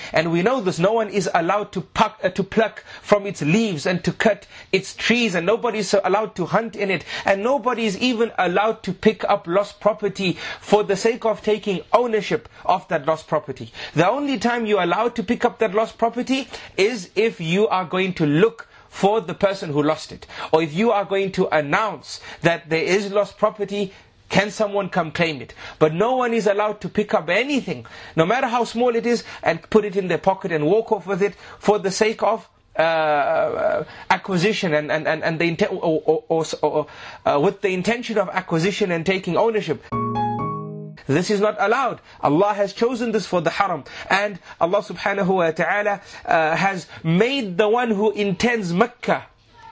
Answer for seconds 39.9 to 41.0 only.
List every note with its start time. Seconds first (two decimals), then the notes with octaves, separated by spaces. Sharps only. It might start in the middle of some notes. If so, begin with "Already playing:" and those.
39.92 A#2 G#3 C#6
40.15 G#5
40.38 D#3 G#3 C#6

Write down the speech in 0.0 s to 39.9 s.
And we know this, no one is allowed to, puck, uh, to pluck from its leaves and to cut its trees, and nobody is allowed to hunt in it, and nobody is even allowed to pick up lost property for the sake of taking ownership of that lost property. The only time you're allowed to pick up that lost property is if you are going to look for the person who lost it. Or if you are going to announce that there is lost property, can someone come claim it? But no one is allowed to pick up anything, no matter how small it is, and put it in their pocket and walk off with it for the sake of uh, uh, acquisition and, and, and, and the intent, or, or, or, or uh, with the intention of acquisition and taking ownership.